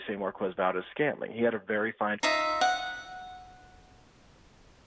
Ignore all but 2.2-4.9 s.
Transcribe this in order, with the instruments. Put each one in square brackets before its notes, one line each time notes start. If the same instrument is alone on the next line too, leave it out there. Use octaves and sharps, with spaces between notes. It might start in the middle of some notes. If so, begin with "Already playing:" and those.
[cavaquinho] D#4 F4 E5
F#5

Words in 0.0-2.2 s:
say Marquez Valdes Scantling. He had a very fine